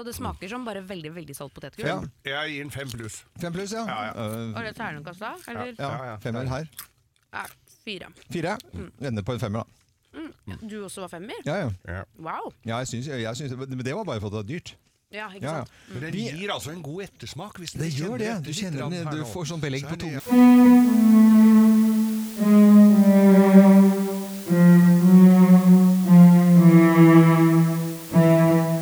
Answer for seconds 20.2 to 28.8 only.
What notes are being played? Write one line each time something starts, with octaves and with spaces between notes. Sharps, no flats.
B3
A3
G#3
G3
F3
F#3
F3
E3
E3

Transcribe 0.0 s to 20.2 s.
Det smaker som bare veldig veldig salt potetgull. Ja. Jeg gir den fem pluss. Fem pluss, ja. Ja, ja. Eh, Og det ternekast terningkast da? Eller? ja. Ja, ja. Femmer her. Ja, fire. Fire. Ender på en femmer, da. Du også var femmer? Ja, ja. Ja. Wow. ja jeg syns, jeg syns, men det var bare fordi det var dyrt. Ja, ikke Ja, ja. sant? Men den gir altså en god ettersmak. Hvis Det gjør det. Du kjenner den, du får sånn belegg på tungen.